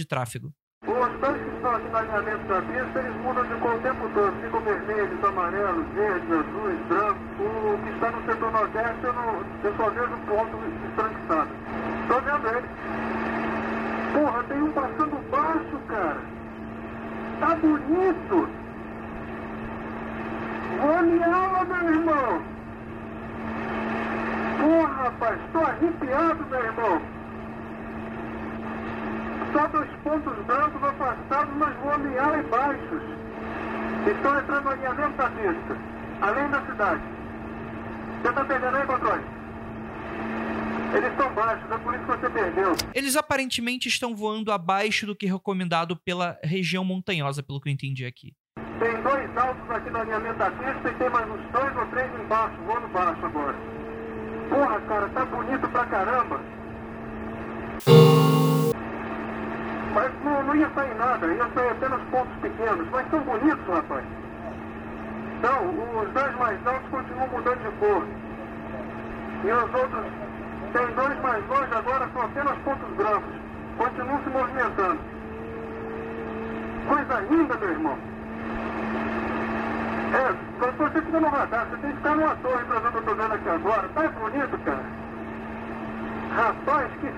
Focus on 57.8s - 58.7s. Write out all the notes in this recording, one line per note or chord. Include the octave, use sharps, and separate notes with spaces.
C3 D#3 F3 A3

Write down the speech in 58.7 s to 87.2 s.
Mas não, não ia sair nada, ia sair apenas pontos pequenos, mas são bonitos, rapaz. Não, os dois mais altos continuam mudando de cor. E os outros, tem dois mais longe agora, são apenas pontos brancos. Continuam se movimentando. Coisa linda, meu irmão. É, quando você fica no radar, você tem que ficar numa torre pra ver o que eu tô vendo aqui agora. Tá bonito, cara. Rapaz, que